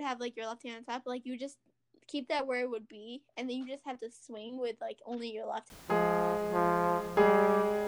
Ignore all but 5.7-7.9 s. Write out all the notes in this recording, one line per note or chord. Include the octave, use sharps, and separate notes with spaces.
F3 G#3 G#4
F3
G3 G#3 G#4